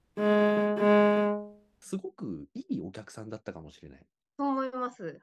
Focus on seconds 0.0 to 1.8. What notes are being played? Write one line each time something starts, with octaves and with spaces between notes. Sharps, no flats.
G#3
G#3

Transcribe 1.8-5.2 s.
すごくいいお客さんだったかもしれない。そう思います。